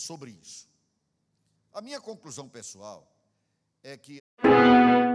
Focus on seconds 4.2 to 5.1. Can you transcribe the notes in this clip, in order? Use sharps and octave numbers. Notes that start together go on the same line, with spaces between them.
B2 B3 C4 E4 G#4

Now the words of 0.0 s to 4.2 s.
sobre isso. A minha conclusão pessoal é que